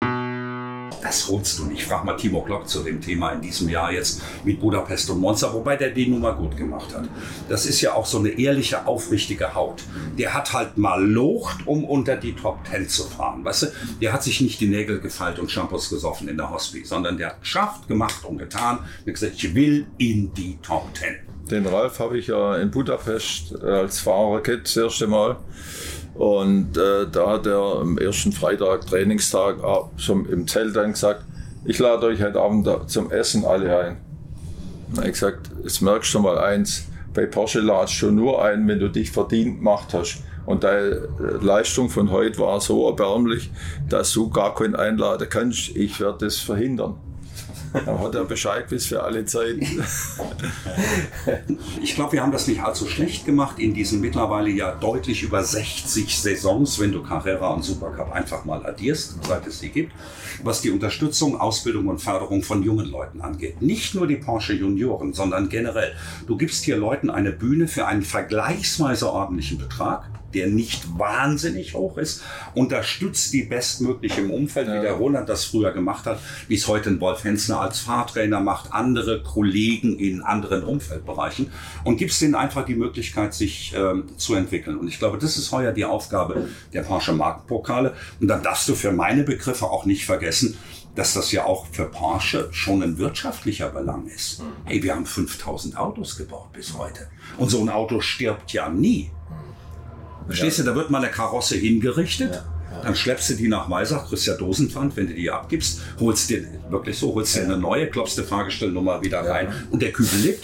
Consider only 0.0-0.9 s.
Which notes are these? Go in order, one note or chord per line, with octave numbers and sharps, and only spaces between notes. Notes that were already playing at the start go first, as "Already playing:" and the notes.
B2